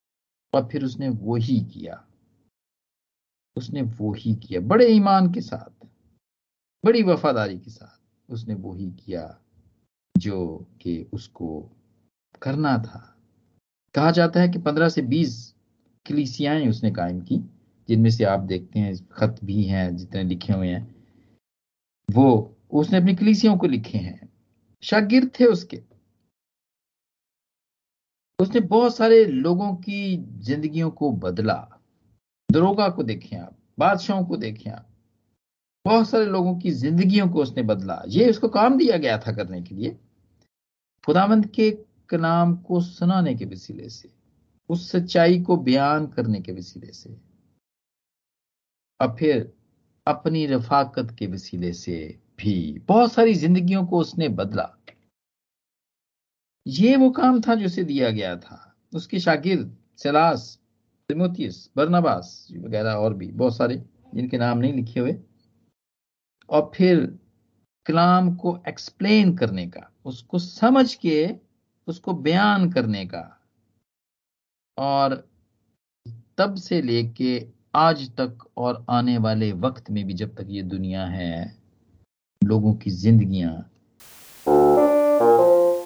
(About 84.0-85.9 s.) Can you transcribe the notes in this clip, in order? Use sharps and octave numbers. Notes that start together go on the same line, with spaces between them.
D2
D4
A#2
F3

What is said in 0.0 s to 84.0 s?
और फिर उसने वो ही किया। उसने वो ही किया, बड़े ईमान के साथ। बड़ी वफादारी के साथ उसने वो ही किया जो कि उसको करना था। कहा जाता है कि पंद्रह से बीस कलीसियाएँ उसने कायम की, जिनमें से आप देखते हैं, खत भी हैं, जितने लिखे हुए हैं, वो उसने अपनी कलीसियों को लिखे हैं। शागिर थे उसके। उसने बहुत सारे लोगों की जिंदगियों को बदला। दरोगा को देखें आप, बादशाहों को देखें आप बहुत सारे लोगों की जिंदगियों को उसने बदला। ये उसको काम दिया गया था करने के लिए। खुदावंत के कलाम को सुनाने के वसीले से, उस सच्चाई को बयान करने के वसीले से, और फिर अपनी रफाकत के वसीले से भी बहुत सारी जिंदगियों को उसने बदला। ये वो काम था जो उसे दिया गया था। उसके शागिर्द सलास बर्नबास वगैरह और भी बहुत सारे, जिनके नाम नहीं लिखे हुए। और फिर कलाम को एक्सप्लेन करने का, उसको समझ के उसको बयान करने का। और तब से लेके आज तक और आने वाले वक्त में भी जब तक ये दुनिया है, लोगों की जिंदगियाँ,